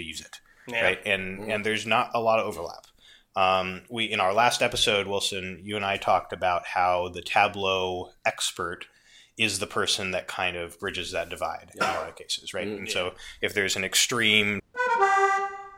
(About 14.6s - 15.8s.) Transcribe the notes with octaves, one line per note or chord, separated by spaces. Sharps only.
B4
A#4
G4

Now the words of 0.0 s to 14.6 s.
use it. Yeah. Right, and and there's not a lot of overlap. Um, we in our last episode, Wilson, you and I talked about how the Tableau expert is the person that kind of bridges that divide in a lot of cases, right? And so if there's an extreme